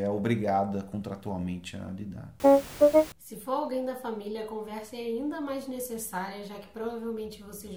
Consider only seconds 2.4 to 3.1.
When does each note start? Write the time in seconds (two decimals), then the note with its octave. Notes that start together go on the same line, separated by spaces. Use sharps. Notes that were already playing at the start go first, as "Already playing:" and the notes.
2.44 C#4
2.81 D4
2.94 D#4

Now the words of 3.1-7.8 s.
Se for alguém da família, a conversa é ainda mais necessária, já que provavelmente vocês